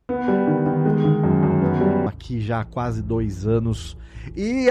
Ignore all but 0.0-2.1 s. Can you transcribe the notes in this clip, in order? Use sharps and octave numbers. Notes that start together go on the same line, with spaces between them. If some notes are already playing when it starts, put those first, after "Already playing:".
B3
G3
D#3
D#3
G#3
D#3
F#2
F#2
B3
G3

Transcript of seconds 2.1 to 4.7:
aqui já há quase dois anos. E